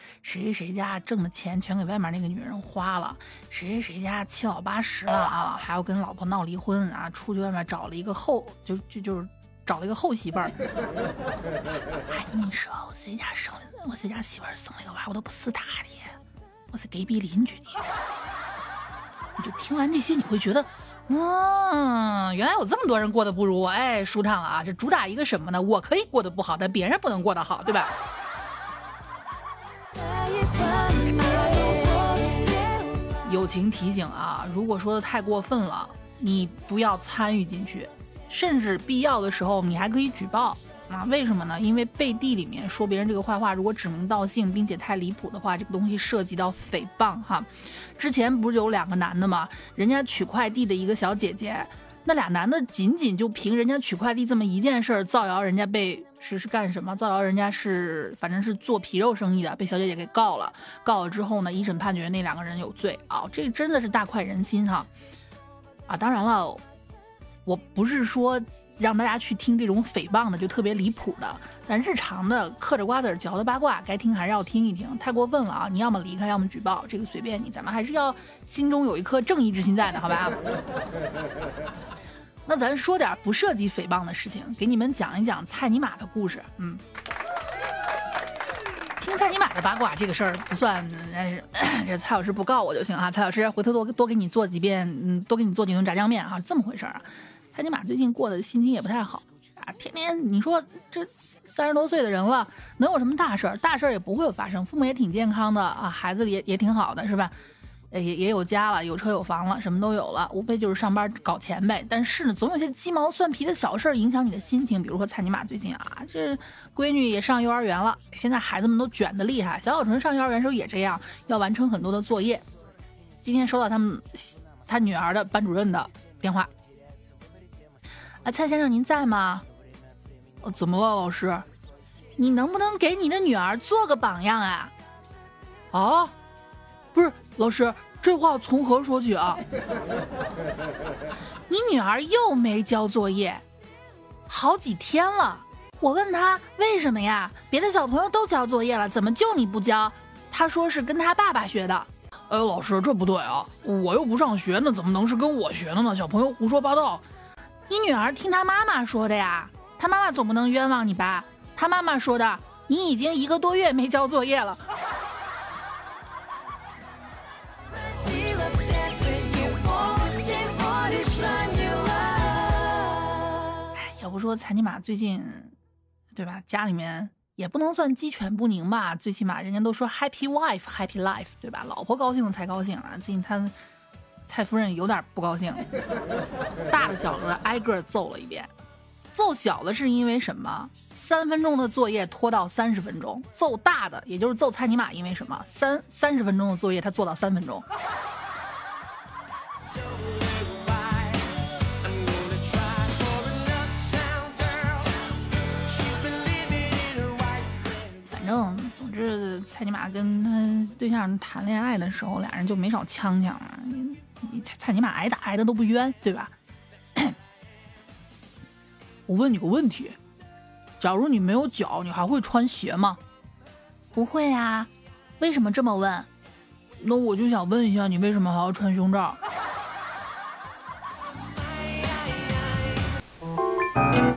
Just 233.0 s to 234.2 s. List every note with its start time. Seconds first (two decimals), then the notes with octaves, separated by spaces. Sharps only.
233.22 E3
233.37 A3 F4 F#4 G5 C6
233.58 C6 A6 D7
233.76 B1 C#3 G#3 C#4 G5 D#6
233.92 E3 B3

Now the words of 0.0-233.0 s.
谁谁谁家挣的钱全给外面那个女人花了；谁谁谁家七老八十了啊，还要跟老婆闹离婚啊，出去外面找了一个后，就就就是找了一个后媳妇儿。哎，你说我谁家生，我谁家媳妇儿生了一个娃，我都不是他的，我是隔壁邻居的。你就听完这些，你会觉得。嗯，原来有这么多人过得不如我，哎，舒坦了啊！这主打一个什么呢？我可以过得不好，但别人不能过得好，对吧？友情提醒啊，如果说的太过分了，你不要参与进去，甚至必要的时候，你还可以举报。啊，为什么呢？因为背地里面说别人这个坏话，如果指名道姓，并且太离谱的话，这个东西涉及到诽谤哈。之前不是有两个男的吗？人家取快递的一个小姐姐，那俩男的仅仅就凭人家取快递这么一件事儿，造谣人家被是是干什么？造谣人家是反正是做皮肉生意的，被小姐姐给告了。告了之后呢，一审判决那两个人有罪啊，这真的是大快人心哈。啊，当然了，我不是说。让大家去听这种诽谤的，就特别离谱的。但日常的嗑着瓜子嚼的八卦，该听还是要听一听。太过分了啊！你要么离开，要么举报，这个随便你。咱们还是要心中有一颗正义之心在的，好吧？那咱说点不涉及诽谤的事情，给你们讲一讲蔡尼玛的故事。嗯，听蔡尼玛的八卦这个事儿不算，但是这蔡老师不告我就行啊。蔡老师回头多多给你做几遍，嗯，多给你做几顿炸酱面啊，这么回事儿啊。蔡尼玛最近过的心情也不太好啊，天天你说这三十多岁的人了，能有什么大事儿？大事儿也不会有发生，父母也挺健康的啊，孩子也也挺好的，是吧？也也有家了，有车有房了，什么都有了，无非就是上班搞钱呗。但是呢，总有些鸡毛蒜皮的小事儿影响你的心情。比如说蔡尼玛最近啊，这闺女也上幼儿园了，现在孩子们都卷的厉害。小小纯上幼儿园时候也这样，要完成很多的作业。今天收到他们他女儿的班主任的电话，啊，蔡先生您在吗？呃，怎么了，老师？你能不能给你的女儿做个榜样啊？啊？不是老师，这话从何说起啊？你女儿又没交作业，好几天了。我问她为什么呀？别的小朋友都交作业了，怎么就你不交？她说是跟她爸爸学的。哎，老师，这不对啊！我又不上学，那怎么能是跟我学的呢？小朋友胡说八道。你女儿听她妈妈说的呀，她妈妈总不能冤枉你吧？她妈妈说的，你已经一个多月没交作业了。要不说蔡尼玛最近，对吧？家里面也不能算鸡犬不宁吧，最起码人家都说 happy wife happy life，对吧？老婆高兴了才高兴啊。最近他蔡夫人有点不高兴，大的小的挨个揍了一遍。揍小的是因为什么？三分钟的作业拖到三十分钟。揍大的，也就是揍蔡尼玛，因为什么？三三十分钟的作业他做到三分钟。反正总之，蔡尼玛跟他对象谈恋爱的时候，俩人就没少呛呛啊。你操你妈挨打挨的都不冤，对吧？我问你个问题：假如你没有脚，你还会穿鞋吗？不会啊。为什么这么问？那我就想问一下，你为什么还要穿胸罩？